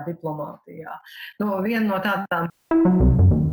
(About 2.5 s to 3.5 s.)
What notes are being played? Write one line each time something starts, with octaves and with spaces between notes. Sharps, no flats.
E4
F#3
C2
F#2
D#2